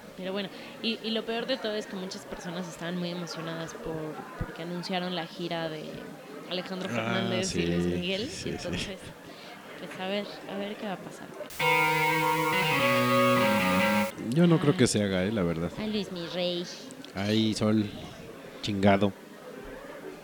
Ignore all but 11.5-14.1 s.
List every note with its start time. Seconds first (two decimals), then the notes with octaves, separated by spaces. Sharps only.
11.60 D#3 B4
11.89 B4
12.53 F#3
12.62 D#3
12.71 C#3
12.79 B2 C#5
13.10 C#5
13.36 F#2
13.40 G#2 C#5
13.60 F#2
13.70 C#5
13.79 G#2